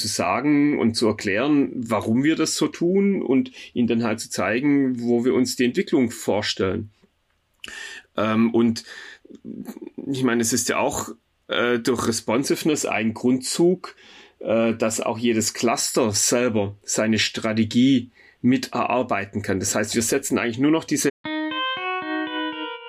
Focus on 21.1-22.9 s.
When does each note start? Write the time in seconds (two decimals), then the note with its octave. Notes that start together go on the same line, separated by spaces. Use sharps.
21.25 D#4
21.51 C5
21.77 F#4
22.02 D#4
22.27 B4
22.52 A#4